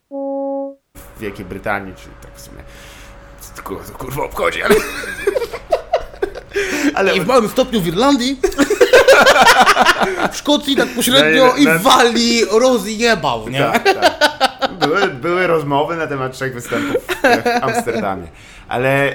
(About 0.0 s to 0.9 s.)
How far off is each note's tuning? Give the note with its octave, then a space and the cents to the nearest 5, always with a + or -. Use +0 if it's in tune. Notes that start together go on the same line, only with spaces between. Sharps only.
C#4 -15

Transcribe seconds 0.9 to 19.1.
w Wielkiej Brytanii, czyli tak w sumie. To kurwa obchodzi, ale. Ale I w małym stopniu w Irlandii, w Szkocji tak pośrednio ile- i w Walii rozjebał, nie? Tak, tak. Były, były rozmowy na temat trzech występów w Amsterdamie. Ale